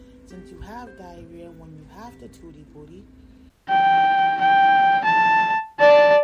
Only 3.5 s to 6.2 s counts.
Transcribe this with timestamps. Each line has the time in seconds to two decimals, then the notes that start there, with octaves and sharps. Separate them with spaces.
3.69 G5
4.41 G5
5.05 A5
5.80 D5 A5